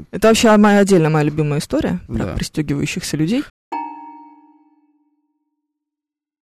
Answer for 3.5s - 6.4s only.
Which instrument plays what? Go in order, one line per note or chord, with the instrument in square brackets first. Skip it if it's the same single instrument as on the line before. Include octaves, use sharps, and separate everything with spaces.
[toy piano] D4 D#4 G5 A#5